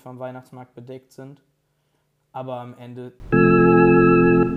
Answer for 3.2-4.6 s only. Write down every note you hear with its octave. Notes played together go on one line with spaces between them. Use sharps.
C3 F3 A3 G#5 E6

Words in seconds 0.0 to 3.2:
vom Weihnachtsmarkt bedeckt sind. Aber am Ende